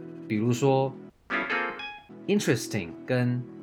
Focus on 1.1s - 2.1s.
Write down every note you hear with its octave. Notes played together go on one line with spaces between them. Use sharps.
G3 B3 C#4 E4 F4 A4
A#3 C4 F4 G#4 A4
G#5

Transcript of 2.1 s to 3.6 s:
interesting 跟